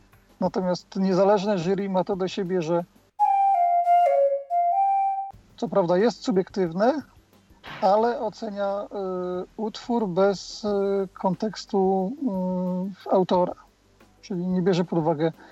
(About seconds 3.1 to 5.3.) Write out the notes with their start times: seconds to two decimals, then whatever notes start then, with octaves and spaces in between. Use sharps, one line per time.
3.19 G#5
3.25 G5
3.54 F5
3.84 F5
4.06 C#5
4.50 F5
4.72 G5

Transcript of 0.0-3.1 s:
Natomiast niezależne jury ma to do siebie, że